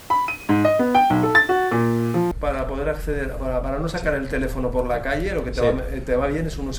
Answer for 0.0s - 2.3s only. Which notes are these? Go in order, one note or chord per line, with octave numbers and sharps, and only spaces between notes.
B5
D#7
G#2
D#5
B3
G5
B1
A4
A6
F#4
A#2
F3